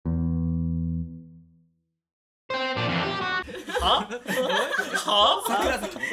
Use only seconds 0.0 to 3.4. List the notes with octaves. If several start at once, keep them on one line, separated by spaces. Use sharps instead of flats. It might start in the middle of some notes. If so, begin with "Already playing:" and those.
E2
C5 G5
A#2 D4
F2 E3
G4
F#4